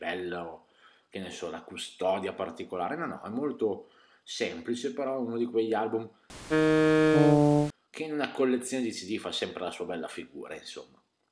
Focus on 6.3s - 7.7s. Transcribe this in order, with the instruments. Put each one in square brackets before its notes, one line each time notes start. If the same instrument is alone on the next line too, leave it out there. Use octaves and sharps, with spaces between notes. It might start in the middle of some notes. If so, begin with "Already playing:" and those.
[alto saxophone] D#3
[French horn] D3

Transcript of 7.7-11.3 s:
che in una collezione di CD fa sempre la sua bella figura, insomma.